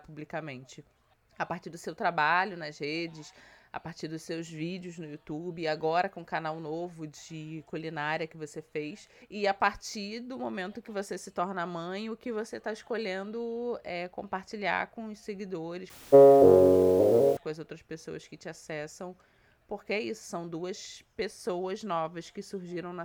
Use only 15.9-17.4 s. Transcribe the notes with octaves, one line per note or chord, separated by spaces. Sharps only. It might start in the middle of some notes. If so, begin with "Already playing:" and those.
C#3
F#2
G#2
A#2
C#3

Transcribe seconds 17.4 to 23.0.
com as outras pessoas que te acessam. Porque é isso, são duas pessoas novas que surgiram na